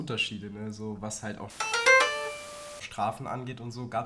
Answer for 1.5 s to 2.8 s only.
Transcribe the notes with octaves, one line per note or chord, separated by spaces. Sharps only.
A4
A#4
C5
A4 D5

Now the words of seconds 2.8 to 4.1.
Strafen angeht und so. Gab